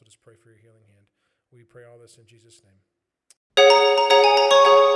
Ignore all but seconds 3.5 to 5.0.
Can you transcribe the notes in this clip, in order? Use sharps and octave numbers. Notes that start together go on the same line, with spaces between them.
G#4 C#5 F#5
A#5
A#5
G#4 C#5 F#5 A#5
G#5
A#5
C#5 C#6
G#4 C#5 F#5